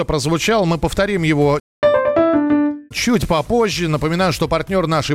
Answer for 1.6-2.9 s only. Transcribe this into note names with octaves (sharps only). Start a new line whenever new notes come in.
D5
C5
D5
E4
D4
D4